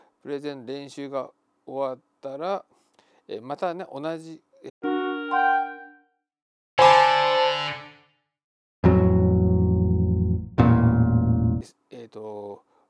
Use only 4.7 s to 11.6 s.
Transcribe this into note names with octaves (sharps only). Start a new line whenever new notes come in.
D4 F#4 A#4
F#5 G5 C6
D3 C5 G#5 A5 B5 D6
A1 F2 F#3
E1 A1 A#2